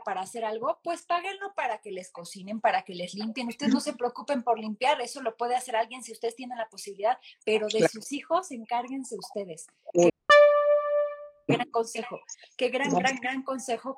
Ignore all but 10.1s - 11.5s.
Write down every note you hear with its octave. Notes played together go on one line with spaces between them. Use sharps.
D5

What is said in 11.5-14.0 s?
gran consejo, qué gran, gran, gran consejo